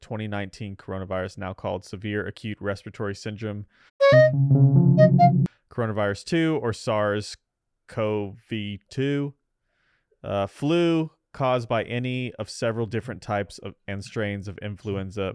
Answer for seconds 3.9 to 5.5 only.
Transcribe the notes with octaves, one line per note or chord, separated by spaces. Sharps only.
C#5
C3 D#5
C#3
C3
C#3
F3
F#3 D#5
F5